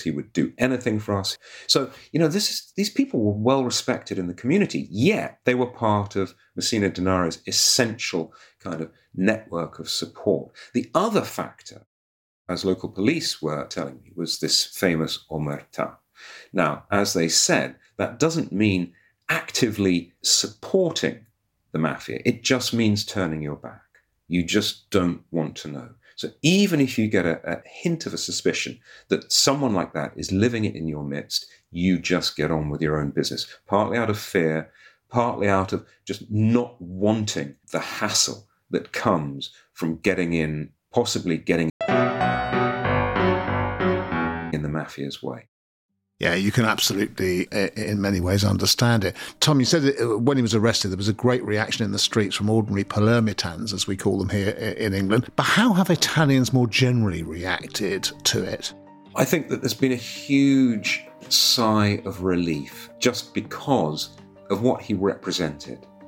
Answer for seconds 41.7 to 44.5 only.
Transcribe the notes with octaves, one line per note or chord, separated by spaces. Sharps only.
E5
B2 G3 F#5
B1 F#5
B2 G3
G1
G2 F#3
G1
G2 F#3
E2